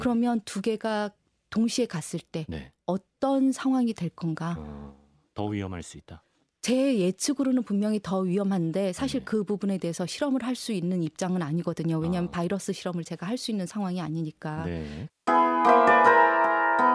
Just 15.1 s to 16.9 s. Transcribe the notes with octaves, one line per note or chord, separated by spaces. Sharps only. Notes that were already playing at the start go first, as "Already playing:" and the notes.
B3 E4 G#4
A#3 C5 E5
G#4 B4 D5
E4 A#4 C5 A#5
A#5
B3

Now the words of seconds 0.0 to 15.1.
그러면 두 개가 동시에 갔을 때 네. 어떤 상황이 될 건가? 어, 더 위험할 수 있다. 제 예측으로는 분명히 더 위험한데 사실 네. 그 부분에 대해서 실험을 할 수 있는 입장은 아니거든요. 왜냐하면 아. 바이러스 실험을 제가 할 수 있는 상황이 아니니까. 네.